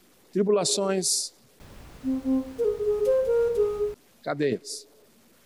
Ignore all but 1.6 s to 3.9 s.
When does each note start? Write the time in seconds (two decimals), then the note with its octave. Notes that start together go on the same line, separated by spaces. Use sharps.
2.04 C4
2.24 C4
2.59 A#4
2.65 G#4
2.85 G#4
3.06 C5
3.27 A#4
3.56 G#4